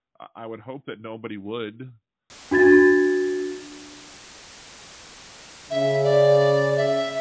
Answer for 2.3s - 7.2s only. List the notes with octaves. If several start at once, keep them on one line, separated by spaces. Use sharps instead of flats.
D4 F#4 G#6 A6
C#3 E5
D5
E5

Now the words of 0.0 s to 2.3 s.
I would hope that nobody would.